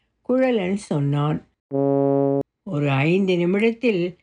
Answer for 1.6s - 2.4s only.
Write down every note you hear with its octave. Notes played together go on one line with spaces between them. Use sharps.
C#3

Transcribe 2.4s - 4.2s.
ஒரு ஐந்து நிமிடத்தில்